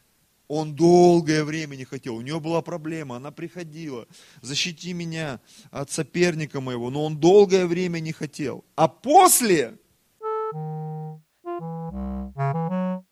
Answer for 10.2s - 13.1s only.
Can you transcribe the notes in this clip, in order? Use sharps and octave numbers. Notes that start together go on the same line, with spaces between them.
A4
D#3
F4
E3
C2
C#3
E3
F#3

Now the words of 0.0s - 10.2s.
Он долгое время не хотел, у нее была проблема, она приходила, защити меня от соперника моего, но он долгое время не хотел. А после,